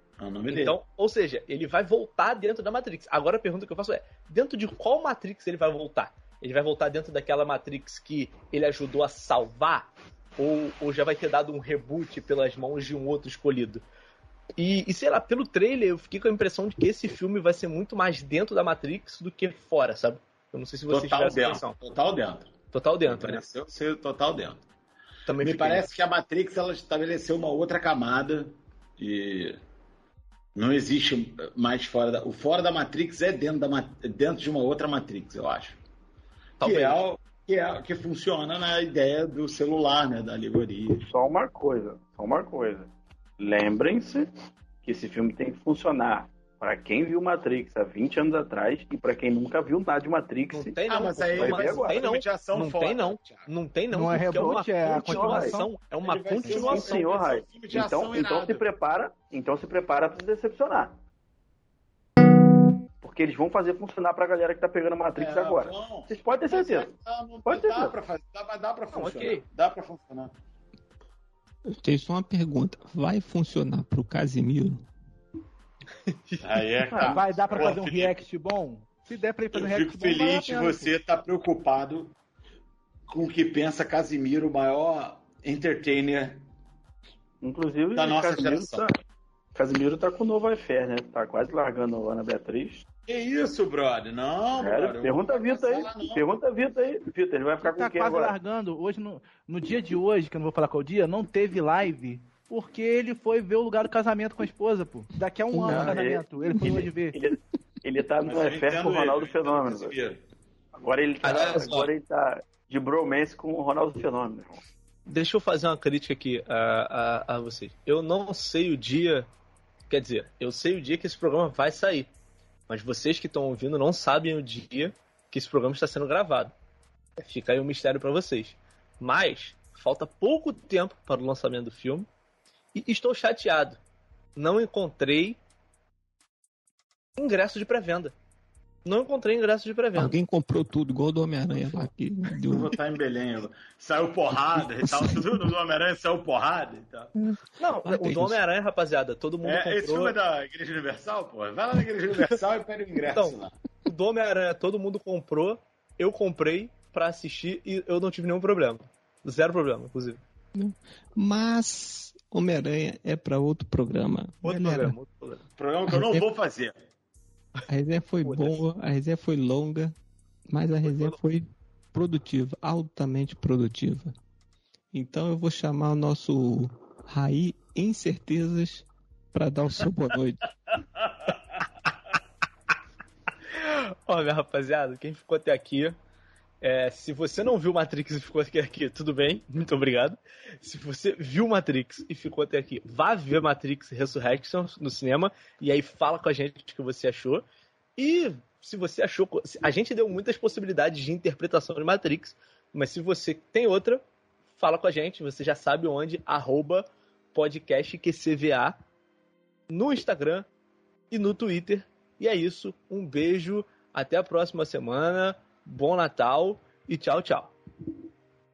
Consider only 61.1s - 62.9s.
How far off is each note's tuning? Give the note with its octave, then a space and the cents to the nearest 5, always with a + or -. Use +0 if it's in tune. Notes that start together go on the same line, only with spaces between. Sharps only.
D#3 -10 F#3 +0 B3 +0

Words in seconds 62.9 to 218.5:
Porque eles vão fazer funcionar pra galera que tá pegando a Matrix é, agora. Bom, Vocês podem ter certeza. Não, Pode ter dá certeza. Pra fazer, dá, dá pra funcionar. Okay. Dá pra funcionar. Eu tenho só uma pergunta. Vai funcionar pro Casimiro? Aí é, ah, vai dar pra fazer um react bom? Se der pra ir fazer um react bom. Fico feliz de você estar tá preocupado com o que pensa Casimiro, o maior entertainer Inclusive, da nossa Casimiro geração. Tá, Casimiro tá com o novo iFair, né? Tá quase largando a Ana Beatriz. Que isso, brother? Não, brother. Pergunta a Vitor aí. Pergunta a Vitor aí. Vitor, ele vai ficar com tá quem quase agora? largando. Hoje, no, no dia de hoje, que eu não vou falar qual dia, não teve live porque ele foi ver o lugar do casamento com a esposa, pô. Daqui a um não, ano o casamento. Ele, ele foi hoje ver. Ele, ele tá no iFair com o Ronaldo ele, Fenômeno. Agora ele, tá, agora ele tá de bromance com o Ronaldo Fenômeno, irmão. Deixa eu fazer uma crítica aqui a, a, a vocês. Eu não sei o dia. Quer dizer, eu sei o dia que esse programa vai sair. Mas vocês que estão ouvindo não sabem o dia que esse programa está sendo gravado. Fica aí um mistério para vocês. Mas falta pouco tempo para o lançamento do filme e estou chateado. Não encontrei ingresso de pré-venda. Não encontrei ingresso de pré-venda. Alguém comprou tudo, igual do Homem-Aranha lá. Que deu... Vou botar em Belém. Saiu porrada e tal. Tudo do Homem-Aranha saiu porrada e tal. Não, ah, o do Homem-Aranha, rapaziada, todo mundo é, comprou. Esse filme é da Igreja Universal, pô. Vai lá na Igreja Universal e pede o ingresso então, lá. O do Homem-Aranha, todo mundo comprou. Eu comprei pra assistir e eu não tive nenhum problema. Zero problema, inclusive. Mas Homem-Aranha é para outro programa. Outro programa, outro programa. Programa que eu não vou fazer. A resenha foi boa, a resenha foi longa, mas a resenha foi produtiva, altamente produtiva. Então eu vou chamar o nosso Raí Incertezas para dar o seu boa noite. Olha, rapaziada, quem ficou até aqui, é, se você não viu Matrix e ficou até aqui, tudo bem, muito obrigado. Se você viu Matrix e ficou até aqui, vá ver Matrix Resurrection no cinema e aí fala com a gente o que você achou. E se você achou. A gente deu muitas possibilidades de interpretação de Matrix, mas se você tem outra, fala com a gente, você já sabe onde, arroba podcastqcva no Instagram e no Twitter. E é isso, um beijo, até a próxima semana bom Natal e tchau, tchau.